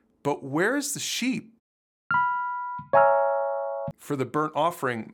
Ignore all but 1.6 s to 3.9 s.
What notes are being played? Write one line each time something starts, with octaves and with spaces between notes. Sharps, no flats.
B5 F6
C#5 E5 G#5 A#5 E6 F6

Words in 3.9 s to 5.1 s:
for the burnt offering,